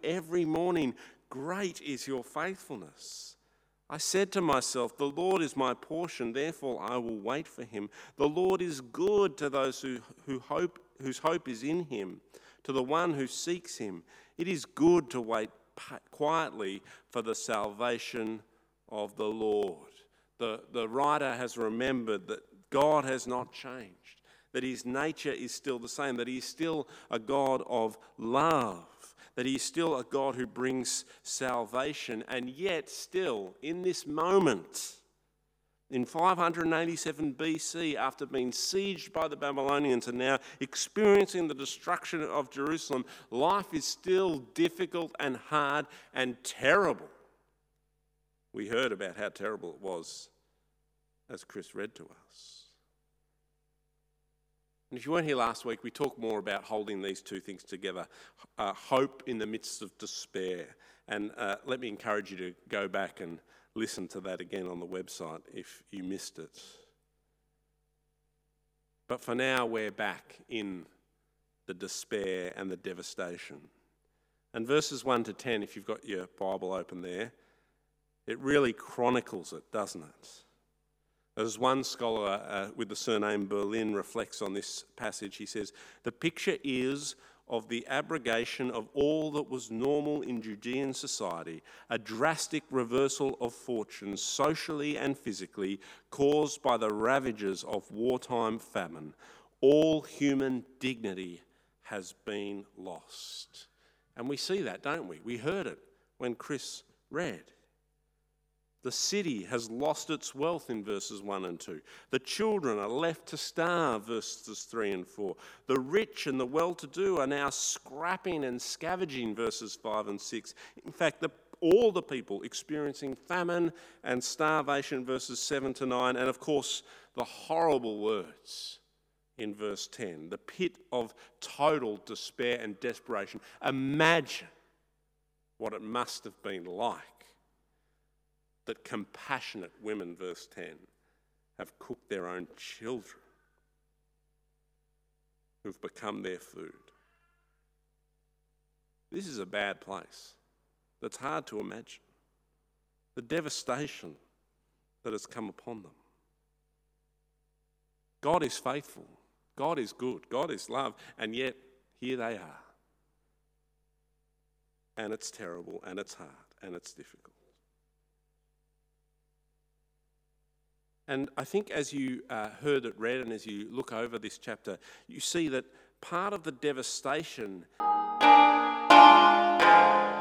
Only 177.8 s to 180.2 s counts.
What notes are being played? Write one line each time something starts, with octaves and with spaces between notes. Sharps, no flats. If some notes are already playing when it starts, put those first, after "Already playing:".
Already playing: G3 A#3 D#4 G#4
A#3 D4 G#4
G#3 D4 F4
D3 F3 G#3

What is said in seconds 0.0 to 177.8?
every morning. Great is your faithfulness. I said to myself, The Lord is my portion, therefore I will wait for him. The Lord is good to those who, who hope, whose hope is in him, to the one who seeks him. It is good to wait quietly for the salvation of the Lord. The, the writer has remembered that God has not changed, that his nature is still the same, that he is still a God of love, that he is still a God who brings salvation, and yet, still, in this moment, in 587 BC, after being sieged by the Babylonians and now experiencing the destruction of Jerusalem, life is still difficult and hard and terrible. We heard about how terrible it was as Chris read to us. And if you weren't here last week, we talked more about holding these two things together uh, hope in the midst of despair. And uh, let me encourage you to go back and listen to that again on the website if you missed it. But for now, we're back in the despair and the devastation. And verses 1 to 10, if you've got your Bible open there, it really chronicles it, doesn't it? As one scholar uh, with the surname Berlin reflects on this passage, he says, The picture is of the abrogation of all that was normal in Judean society, a drastic reversal of fortunes, socially and physically, caused by the ravages of wartime famine. All human dignity has been lost. And we see that, don't we? We heard it when Chris read. The city has lost its wealth in verses 1 and 2. The children are left to starve, verses 3 and 4. The rich and the well to do are now scrapping and scavenging, verses 5 and 6. In fact, the, all the people experiencing famine and starvation, verses 7 to 9. And of course, the horrible words in verse 10 the pit of total despair and desperation. Imagine what it must have been like that compassionate women, verse 10, have cooked their own children. who've become their food. This is a bad place that's hard to imagine. The devastation that has come upon them. God is faithful. God is good. God is love. And yet, here they are. And it's terrible, and it's hard, and it's difficult. And I think as you uh, heard it read and as you look over this chapter, you see that part of the devastation